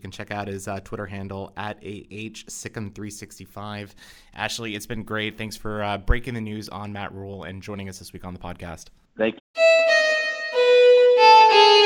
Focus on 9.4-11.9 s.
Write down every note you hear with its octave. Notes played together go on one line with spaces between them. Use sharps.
E5
D#5
B4
A4
G#4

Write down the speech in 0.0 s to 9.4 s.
can check out his Twitter handle at ah SicEm 365. Ashley, it's been great. Thanks for breaking the news on Matt Rhule and joining us this week on the podcast. Thank